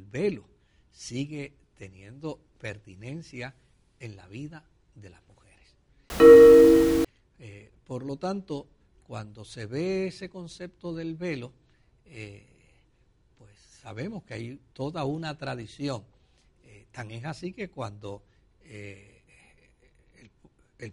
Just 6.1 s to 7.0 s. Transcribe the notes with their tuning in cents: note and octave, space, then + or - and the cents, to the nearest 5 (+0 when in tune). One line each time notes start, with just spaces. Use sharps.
C#4 +0 E4 -10 A#4 +0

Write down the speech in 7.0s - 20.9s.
Eh, por lo tanto, cuando se ve ese concepto del velo, eh, pues sabemos que hay toda una tradición. Tan es así que cuando el,